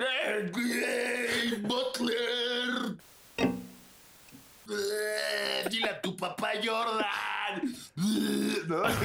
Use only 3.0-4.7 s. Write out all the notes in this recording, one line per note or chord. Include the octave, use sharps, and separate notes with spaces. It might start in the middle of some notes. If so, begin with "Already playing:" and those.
B1 A#3 A#4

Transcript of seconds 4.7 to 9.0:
¡Eh, Dile a tu papá Jordan. ¿No?